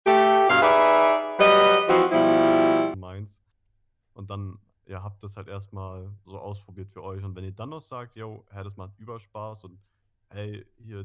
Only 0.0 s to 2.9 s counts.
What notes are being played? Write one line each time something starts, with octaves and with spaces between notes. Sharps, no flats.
A3 G4
G2 B2 F5
D#4 G#4 B4 D5 E5
F#3 G3 B4 D#5
E3 F3 C4 F#4
B2 F3 G3 E4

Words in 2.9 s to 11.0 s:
meins. Und dann, ja, habt das halt erstmal so ausprobiert für euch. Und wenn ihr dann noch sagt, yo, hey, das macht Überspaß und hey, hier